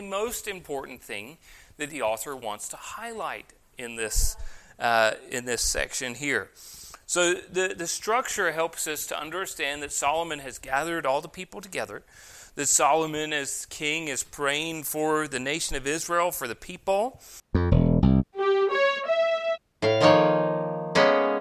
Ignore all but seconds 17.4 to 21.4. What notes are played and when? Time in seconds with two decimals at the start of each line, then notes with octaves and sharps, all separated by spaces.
17.55 F2
17.71 E1
18.02 C2
18.39 G4
18.72 C#5
19.07 E5
19.82 A2 F5
20.01 D#3 F3 A#3 D#4 C#5
20.95 G#3 A#3 B3 C#4